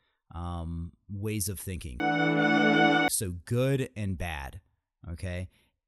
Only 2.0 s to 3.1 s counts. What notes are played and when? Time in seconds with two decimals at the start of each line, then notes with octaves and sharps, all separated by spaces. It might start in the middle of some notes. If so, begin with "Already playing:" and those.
Already playing: E3 A3 D4 F#5
2.39 F#5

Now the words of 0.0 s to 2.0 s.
um, ways of thinking.